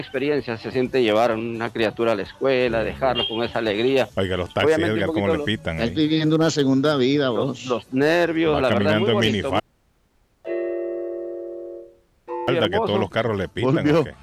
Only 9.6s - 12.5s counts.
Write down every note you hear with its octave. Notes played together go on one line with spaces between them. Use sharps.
F4 G4 A#4 C#5 D5 E5
F4 B4 A5 B5 C6